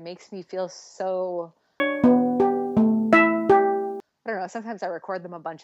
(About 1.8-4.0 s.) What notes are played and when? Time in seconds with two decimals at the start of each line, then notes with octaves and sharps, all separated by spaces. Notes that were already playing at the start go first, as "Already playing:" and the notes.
Already playing: D4 C#5
2.04 B3
2.40 G4
2.77 A3
3.13 E4 E5
3.50 G4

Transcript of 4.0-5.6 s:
I don't know, sometimes I record them a bunch